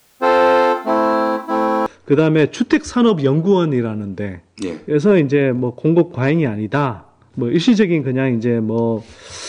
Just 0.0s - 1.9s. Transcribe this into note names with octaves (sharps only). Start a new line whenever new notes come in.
C4 F4 A4 C5
A3 C4 E4
A3 C4 E4